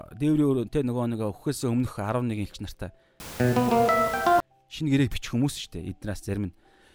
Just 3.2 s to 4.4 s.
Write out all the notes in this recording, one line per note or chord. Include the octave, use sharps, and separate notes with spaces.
B2
B3
A#3
E5
G5
F4